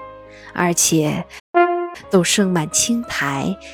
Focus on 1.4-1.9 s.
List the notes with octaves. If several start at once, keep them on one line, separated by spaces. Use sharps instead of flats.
F4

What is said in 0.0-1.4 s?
而且